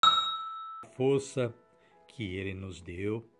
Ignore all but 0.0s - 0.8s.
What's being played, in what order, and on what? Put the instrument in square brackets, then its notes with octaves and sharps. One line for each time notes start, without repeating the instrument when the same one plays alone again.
[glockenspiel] E6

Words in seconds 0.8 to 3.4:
força que Ele nos deu